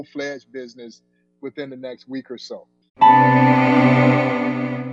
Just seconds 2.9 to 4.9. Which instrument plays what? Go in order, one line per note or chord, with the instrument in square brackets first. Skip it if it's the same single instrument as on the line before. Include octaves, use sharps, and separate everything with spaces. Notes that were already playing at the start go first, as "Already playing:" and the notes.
[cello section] C3 B3 D4 [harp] A5 B5